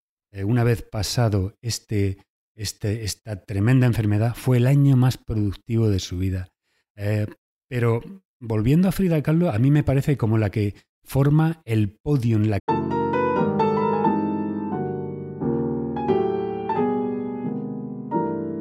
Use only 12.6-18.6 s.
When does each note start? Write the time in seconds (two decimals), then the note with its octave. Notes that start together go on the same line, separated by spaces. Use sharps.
12.68 F#2 C#3 E3 A3 A4 A5
12.90 A#4 A#5
13.13 B4 B5
13.36 G#2 D#3 G3 A#4 A#5
13.59 A4 A5
13.77 B5
13.81 A#4 A#5
13.93 G#5
14.04 G2 E3 G#3 C4 D#4 A4 A5
14.71 G2 D3 F#3 A#3 F#4 F#5
15.41 D#2 C#3 F3 A#3
15.96 G#5
16.08 A2 F#3 A3 G4 G5
16.69 A5
16.75 B2 G3 B3 G#4 G#5
17.44 C3 D#3 G#3 B3
18.11 G2 E3 A3 D4 A#4 A#5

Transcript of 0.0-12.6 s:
eh, una vez pasado este, este, esta tremenda enfermedad, fue el año más productivo de su vida. Eh, pero volviendo a Frida Kahlo, a mí me parece como la que forma el podio, la